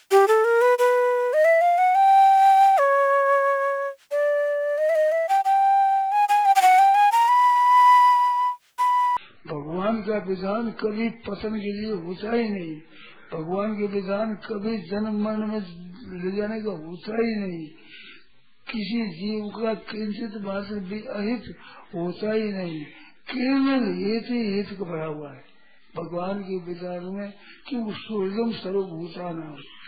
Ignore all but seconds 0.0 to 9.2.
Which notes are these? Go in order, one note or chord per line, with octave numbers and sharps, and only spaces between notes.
G4
A4
A#4
B4
B4
D#5
E5
F5
F#5
G5
C#5
D5
D#5
E5
D#5
E5
G5
G5
G#5
G#5
G5
G5
F#5
G5
G#5
A#5
B5
B5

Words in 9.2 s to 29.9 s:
भगवान का विधान कभी पतन के लिए होता ही नहीं। भगवान के विधान कभी जन्म मरण में ले जाने का होता ही नहीं। किसी जीव का किंचित मात्र भी अहित होता ही नहीं। केवल हित ही हित का भरा हुआ है। भगवान के विधान में कि वो सूर्यम सर्वभूता नाम